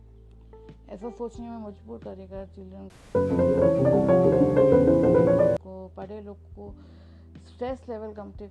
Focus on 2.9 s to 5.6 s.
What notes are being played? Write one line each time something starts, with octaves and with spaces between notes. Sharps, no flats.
F#1 B4
F2
C5
C#3
C5
E3 C#5
C3
D5
C2
F3 C#5
D#2
C5
D3
C#3 C5
E2 B4
E3 C5
A#1 C5
A#1 B4
C#5
D5